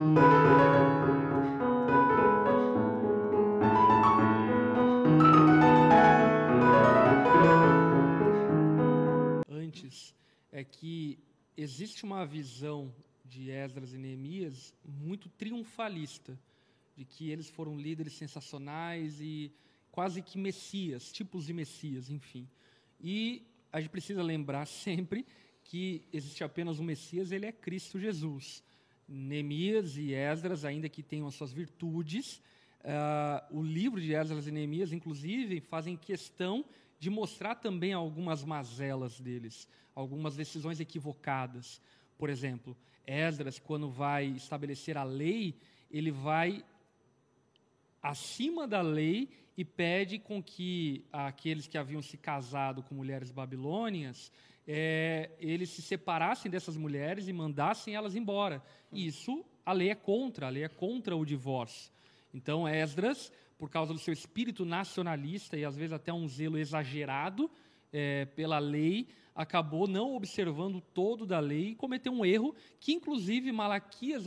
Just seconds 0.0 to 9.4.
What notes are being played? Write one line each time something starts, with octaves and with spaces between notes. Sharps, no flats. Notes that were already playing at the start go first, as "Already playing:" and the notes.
Already playing: D#3
C#3 B4
A4
C#3 B4
C#5
C#3 C#5
C#3
C#3
B3
C#3 B4
A4
G#3 B4
B3 C#5
A2
G#3
G#3
A2 A5
B5
A2 A5
C#6
A2
B3
B3
D#3
E6
D#3 D#6
F#5
B3 A5
A5
A3 G#5
F#5
G#5
A3
B2
B4
A3 C#5
D#5
E5
C#3 F#5
B4
E3
C#5
B4
C#3 A4
C#3
G#3
D#3
B3
B3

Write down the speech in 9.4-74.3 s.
antes é que existe uma visão de Esdras e Neemias muito triunfalista, de que eles foram líderes sensacionais e quase que messias, tipos de messias, enfim. E a gente precisa lembrar sempre que existe apenas um Messias, ele é Cristo Jesus. Neemias e Esdras, ainda que tenham as suas virtudes, uh, o livro de Esdras e Neemias, inclusive, fazem questão de mostrar também algumas mazelas deles, algumas decisões equivocadas. Por exemplo, Esdras, quando vai estabelecer a lei, ele vai acima da lei e pede com que aqueles que haviam se casado com mulheres babilônias é, eles se separassem dessas mulheres e mandassem elas embora. Isso a lei é contra, a lei é contra o divórcio. Então Esdras, por causa do seu espírito nacionalista e às vezes até um zelo exagerado é, pela lei, acabou não observando todo da lei e cometeu um erro que inclusive Malaquias